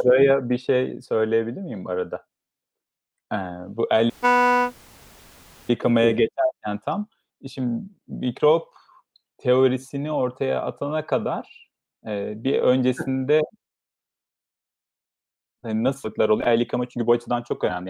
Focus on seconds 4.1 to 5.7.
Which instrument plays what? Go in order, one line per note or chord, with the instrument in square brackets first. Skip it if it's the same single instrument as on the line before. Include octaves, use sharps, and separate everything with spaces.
[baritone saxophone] B3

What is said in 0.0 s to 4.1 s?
Araya bir şey söyleyebilir miyim arada? Ee, bu el